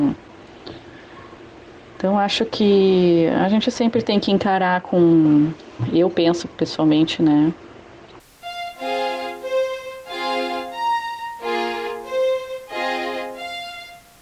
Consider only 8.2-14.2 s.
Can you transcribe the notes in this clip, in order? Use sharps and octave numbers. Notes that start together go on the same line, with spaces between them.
F5
C4 F4 G#4 F5
C5
C4 F4 G#4 F5
A#5
A#3 F4 G#4
C5
C4 F4 G#4 D#5
F5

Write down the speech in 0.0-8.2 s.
Né? Então acho que a gente sempre tem que encarar com, eu penso pessoalmente, né,